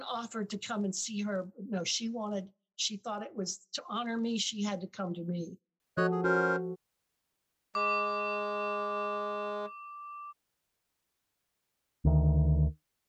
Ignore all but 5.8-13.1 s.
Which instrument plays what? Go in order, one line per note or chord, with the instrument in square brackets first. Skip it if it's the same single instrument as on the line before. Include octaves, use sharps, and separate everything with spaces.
[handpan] F3 F#4 A4 [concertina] C#5 D#5 F#6
[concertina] G#4
[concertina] C#4 A#4 C5 [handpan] F#4
[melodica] G#3 [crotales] D6
[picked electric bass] D2 D#3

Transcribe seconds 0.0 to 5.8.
offered to come and see her. No, she wanted, she thought it was to honor me, she had to come to me.